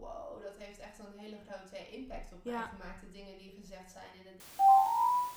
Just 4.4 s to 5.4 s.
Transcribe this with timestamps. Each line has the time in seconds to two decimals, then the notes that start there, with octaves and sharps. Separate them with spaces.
4.59 G5
4.68 C6
4.77 A5
4.86 A#5
4.95 B5